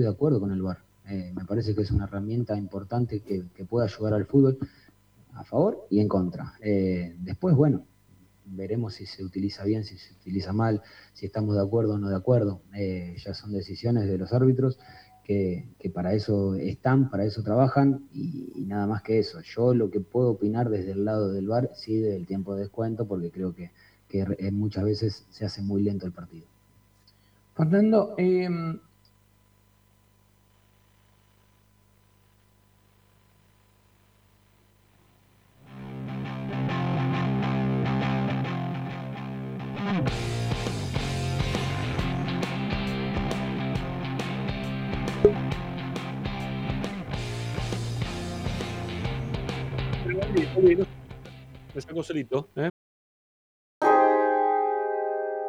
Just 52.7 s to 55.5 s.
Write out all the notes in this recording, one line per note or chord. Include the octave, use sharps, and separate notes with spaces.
D#4 G4 G#4 C5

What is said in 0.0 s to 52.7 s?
de acuerdo con el VAR. Eh, me parece que es una herramienta importante que, que puede ayudar al fútbol a favor y en contra. Eh, después, bueno, veremos si se utiliza bien, si se utiliza mal, si estamos de acuerdo o no de acuerdo. Ya son decisiones de los árbitros que, para eso están, para eso trabajan y, nada más que eso. Yo lo que puedo opinar desde el lado del VAR, sí, del tiempo de descuento, porque creo que, que re- muchas veces se hace muy lento el partido. Fernando, eh, Me sacó solito, ¿eh?